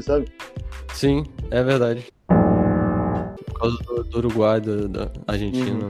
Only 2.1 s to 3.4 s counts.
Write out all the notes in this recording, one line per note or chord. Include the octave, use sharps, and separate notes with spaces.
D#1 A#1 F#2 A2 D#3